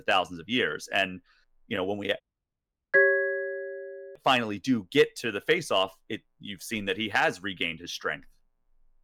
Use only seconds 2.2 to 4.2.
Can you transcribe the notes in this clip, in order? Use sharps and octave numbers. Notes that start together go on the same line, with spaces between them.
G4 C#5 G#6 B6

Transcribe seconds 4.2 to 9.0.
finally do get to the face off, it you've seen that he has regained his strength.